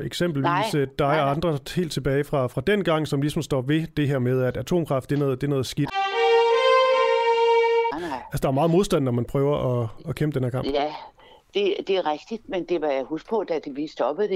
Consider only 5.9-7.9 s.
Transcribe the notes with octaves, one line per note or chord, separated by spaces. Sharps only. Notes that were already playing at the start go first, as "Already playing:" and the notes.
Already playing: G4
A#4
C5
A#4